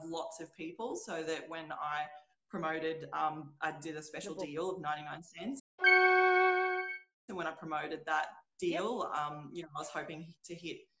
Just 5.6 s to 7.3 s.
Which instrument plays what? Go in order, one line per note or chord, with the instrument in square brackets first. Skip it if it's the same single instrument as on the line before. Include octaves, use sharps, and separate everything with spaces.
[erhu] F#4 [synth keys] G6 C#7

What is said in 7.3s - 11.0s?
And when I promoted that deal, um, you know, I was hoping to hit